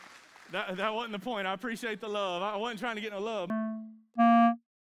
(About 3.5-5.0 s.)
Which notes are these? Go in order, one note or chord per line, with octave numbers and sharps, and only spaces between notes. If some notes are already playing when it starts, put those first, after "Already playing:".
Already playing: A3
A#3